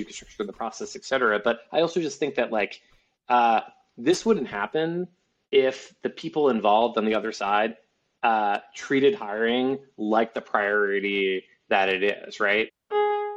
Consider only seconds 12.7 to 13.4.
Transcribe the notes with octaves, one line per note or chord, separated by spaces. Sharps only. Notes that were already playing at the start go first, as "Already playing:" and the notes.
G#4